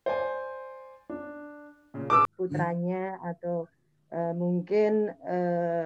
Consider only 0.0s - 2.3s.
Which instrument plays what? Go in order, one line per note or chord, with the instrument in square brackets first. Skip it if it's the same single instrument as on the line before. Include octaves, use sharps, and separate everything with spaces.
[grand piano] C5 D5 G#5
D4
A#2 C#3
[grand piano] G#4 B4 [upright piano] D6 E6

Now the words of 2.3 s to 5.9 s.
putranya atau eh, mungkin